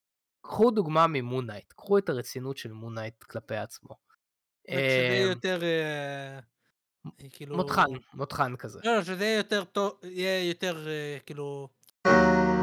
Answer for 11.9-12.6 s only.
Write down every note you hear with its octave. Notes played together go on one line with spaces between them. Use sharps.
D#2 D#3 F#3 F#4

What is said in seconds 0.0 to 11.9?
קחו דוגמה ממון נייט, קחו את הרצינות של מון נייט כלפי עצמו. שזה אמ, יותר, אה, כאילו... מותחן, מותחן כזה. לא, לא, שזה יהיה יותר טוב, יהיה יותר, אה, כאילו,